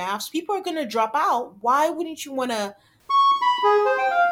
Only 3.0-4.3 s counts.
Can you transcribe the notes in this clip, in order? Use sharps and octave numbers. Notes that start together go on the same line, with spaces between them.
C#6
B5
G#4
C5
G5
F5